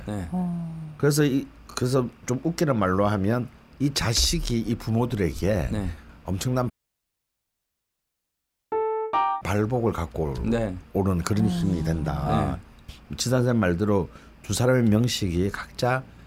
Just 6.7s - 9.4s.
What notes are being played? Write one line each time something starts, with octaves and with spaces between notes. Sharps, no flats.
A4
G5 A#5 D6